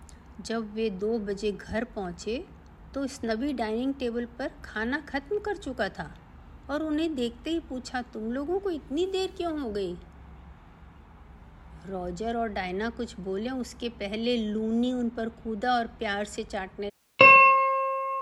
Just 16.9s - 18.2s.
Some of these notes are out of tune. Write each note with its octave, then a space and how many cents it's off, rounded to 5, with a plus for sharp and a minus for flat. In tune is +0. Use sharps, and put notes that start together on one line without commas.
C5 +45